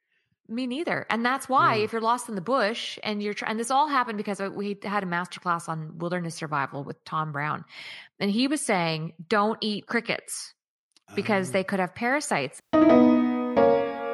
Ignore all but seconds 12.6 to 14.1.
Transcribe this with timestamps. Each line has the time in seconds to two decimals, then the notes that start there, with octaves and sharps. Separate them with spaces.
12.73 D#4
12.81 E4
12.89 B3 D#4
13.57 A#3 C#4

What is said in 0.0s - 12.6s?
Me neither. And that's why if you're lost in the bush and you're trying, and this all happened because we had a masterclass on wilderness survival with Tom Brown. And he was saying, don't eat crickets because um, they could have parasites.